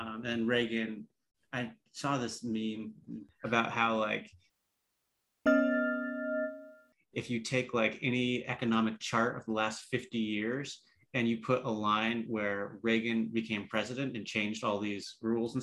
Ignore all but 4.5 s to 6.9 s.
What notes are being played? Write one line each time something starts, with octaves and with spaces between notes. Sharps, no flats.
B3 C#4 D#5 F6 A6